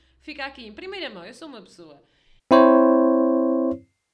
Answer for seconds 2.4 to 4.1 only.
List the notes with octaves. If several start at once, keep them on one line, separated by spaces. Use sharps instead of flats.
C4 E4 C5 C#5